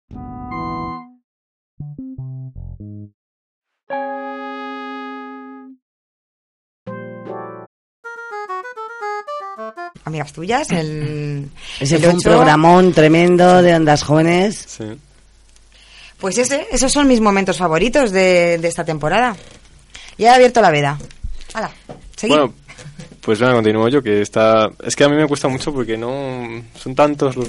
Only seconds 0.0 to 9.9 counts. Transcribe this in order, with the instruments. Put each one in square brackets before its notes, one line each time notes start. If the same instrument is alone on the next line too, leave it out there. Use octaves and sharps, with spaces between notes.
[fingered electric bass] D#1 G#1 D2 [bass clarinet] B3
[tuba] E3 [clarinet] C6
[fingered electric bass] D3
C4
C3
F1
G#2
[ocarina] C4 [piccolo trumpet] G#4 [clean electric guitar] C#5 G5 G#5
[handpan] A#2 F3 G3 C5
E4 F#4 G4 A4 C#5 D5
[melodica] A#4
A#4
G#4
F#4
B4
A4
A#4
G#4
D5
G4
A3
F4